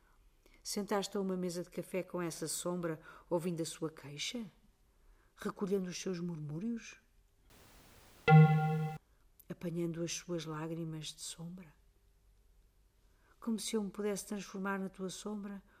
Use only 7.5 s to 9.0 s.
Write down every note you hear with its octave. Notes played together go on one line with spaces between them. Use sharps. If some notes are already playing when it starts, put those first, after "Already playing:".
D#3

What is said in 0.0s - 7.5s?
Sentaste a uma mesa de café com essa sombra, ouvindo a sua queixa? Recolhendo os seus murmúrios?